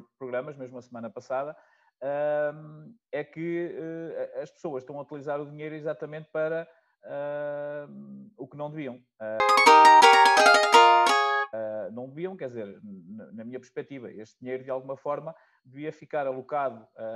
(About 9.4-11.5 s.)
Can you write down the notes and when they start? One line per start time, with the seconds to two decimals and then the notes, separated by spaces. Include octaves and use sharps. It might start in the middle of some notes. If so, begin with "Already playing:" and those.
Already playing: G#4 C5
9.49 D#6
9.57 C#6
9.66 D#4 G4 A#4 D#6
9.85 A#5
10.02 G4 A#4 C#5 G#5
10.13 A#5
10.25 G#5
10.37 G#4 D#5 G5
10.46 F5
10.54 D#5
10.63 F5
10.72 F4 A#4 D#5
11.06 G#4 C#5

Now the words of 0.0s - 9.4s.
programas, mesmo a semana passada, é que as pessoas estão a utilizar o dinheiro exatamente para o que não deviam.